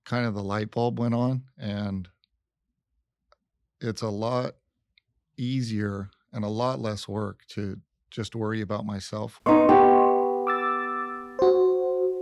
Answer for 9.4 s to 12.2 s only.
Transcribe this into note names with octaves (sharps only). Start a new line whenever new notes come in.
B3 D#4 D#5 C6 C#6
B3 G4
D6 E6 A6
F#4 C5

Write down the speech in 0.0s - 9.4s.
kind of the light bulb went on. And it's a lot easier and a lot less work to just worry about myself,